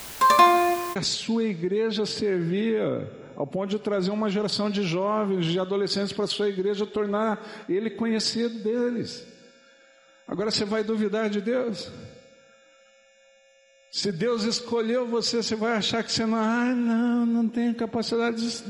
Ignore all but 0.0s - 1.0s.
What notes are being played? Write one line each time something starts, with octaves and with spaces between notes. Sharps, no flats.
C5
D5
F4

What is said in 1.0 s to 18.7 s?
a sua igreja servia ao ponto de trazer uma geração de jovens, de adolescentes para a sua igreja, tornar ele conhecido deles. Agora você vai duvidar de Deus? Se Deus escolheu você, você vai achar que você não, ah, não, não tem capacidade